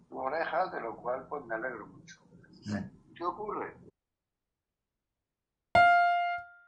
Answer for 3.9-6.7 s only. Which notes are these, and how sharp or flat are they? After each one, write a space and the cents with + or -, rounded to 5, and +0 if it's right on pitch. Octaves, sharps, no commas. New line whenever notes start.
F5 +0